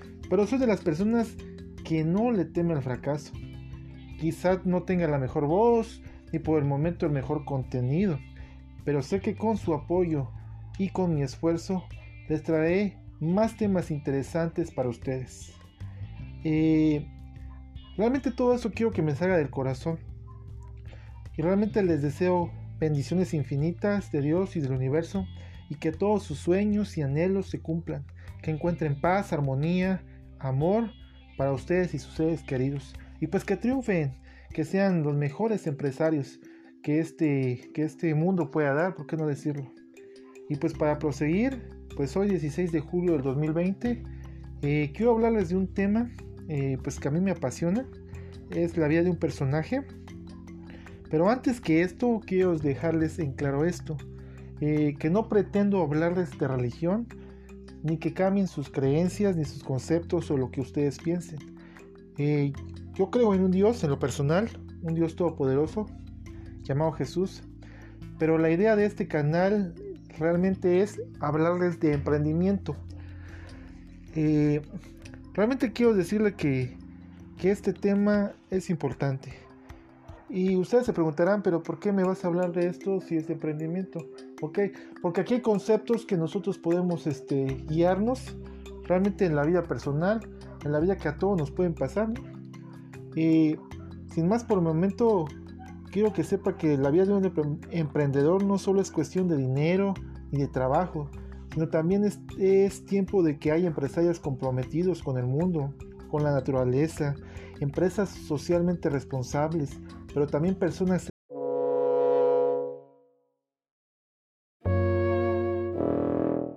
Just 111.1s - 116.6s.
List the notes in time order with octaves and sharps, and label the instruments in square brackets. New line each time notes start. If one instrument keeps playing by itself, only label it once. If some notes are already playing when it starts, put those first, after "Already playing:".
[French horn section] C#3 A4 B4
[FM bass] F#2 [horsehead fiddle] A#3 C#5 [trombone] F4
[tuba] E1 [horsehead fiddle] E4